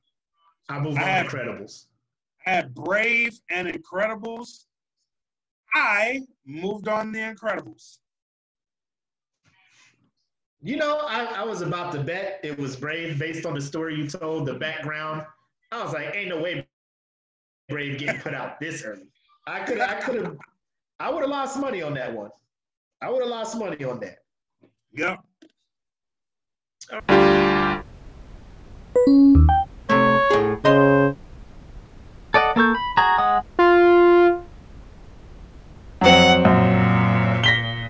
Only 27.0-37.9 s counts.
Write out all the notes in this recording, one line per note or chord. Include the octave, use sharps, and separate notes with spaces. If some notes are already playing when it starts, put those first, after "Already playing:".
D2 G3 D4 F4 G4
B4
C#4
D#2
G5
C3 A3 C#5
A2 G#4
C#3 C5 D#5 C6
A4 D5 D#5 F#5
A#3 A4 C#6 G6
B5
F#4 G#4 A#5
G#3 F#5 D#6
F4
F2 F#3 C4 F#5
F#2 A#2
A#6 B6 G7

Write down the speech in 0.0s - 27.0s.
I moved I on had, Incredibles. I had Brave and Incredibles. I moved on the Incredibles. You know, I, I, was about to bet it was Brave based on the story you told, the background. I was like, ain't no way Brave getting put out this early. I could I could have I would have lost money on that one. I would have lost money on that. Yep. All